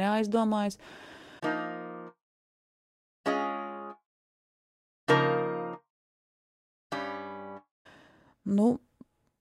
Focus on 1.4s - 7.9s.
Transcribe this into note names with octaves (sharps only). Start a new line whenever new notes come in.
F3 A#3 D#4
G#3 C#4 F4 G#4 D#5
C#3 F3 A#3 D#4 A#4
G2 G3 C#4